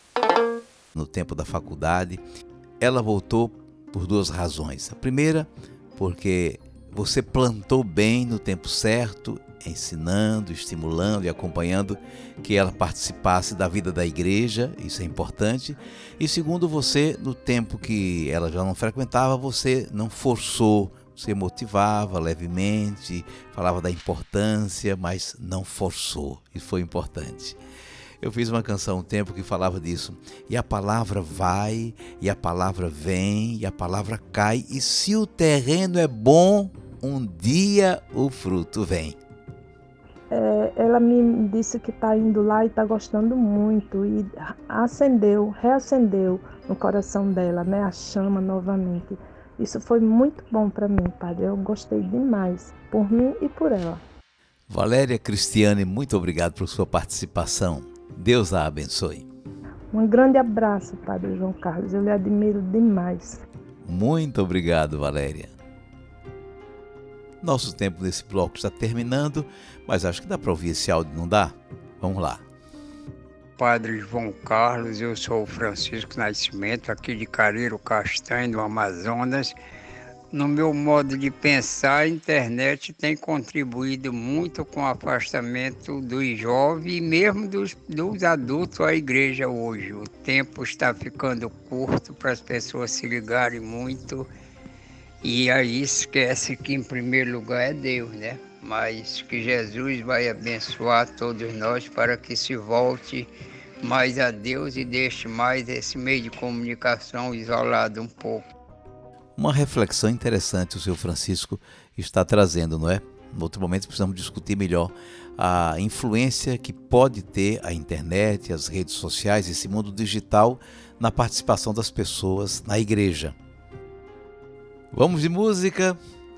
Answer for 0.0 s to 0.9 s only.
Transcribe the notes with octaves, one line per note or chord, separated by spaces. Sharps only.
B3
A3
F3
A#3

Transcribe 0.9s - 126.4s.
no tempo da faculdade. Ela voltou por duas razões. A primeira, porque você plantou bem no tempo certo, ensinando, estimulando e acompanhando que ela participasse da vida da igreja, isso é importante. E segundo, você, no tempo que ela já não frequentava, você não forçou você motivava levemente, falava da importância, mas não forçou. Isso foi importante. Eu fiz uma canção um tempo que falava disso. E a palavra vai, e a palavra vem, e a palavra cai, e se o terreno é bom, um dia o fruto vem. É, ela me disse que está indo lá e está gostando muito, e acendeu, reacendeu no coração dela, né, a chama novamente. Isso foi muito bom para mim, padre. Eu gostei demais, por mim e por ela. Valéria Cristiane, muito obrigado por sua participação. Deus a abençoe. Um grande abraço, Padre João Carlos. Eu lhe admiro demais. Muito obrigado, Valéria. Nosso tempo nesse bloco está terminando, mas acho que dá para ouvir esse áudio, não dá? Vamos lá. Padre João Carlos, eu sou Francisco Nascimento, aqui de Careiro Castanho, do Amazonas. No meu modo de pensar, a internet tem contribuído muito com o afastamento dos jovens e mesmo dos, dos adultos à igreja hoje. O tempo está ficando curto para as pessoas se ligarem muito e aí esquece que em primeiro lugar é Deus, né? Mas que Jesus vai abençoar todos nós para que se volte mais a Deus e deixe mais esse meio de comunicação isolado um pouco. Uma reflexão interessante o seu Francisco está trazendo, não é? No outro momento precisamos discutir melhor a influência que pode ter a internet, as redes sociais, esse mundo digital na participação das pessoas na igreja. Vamos de música?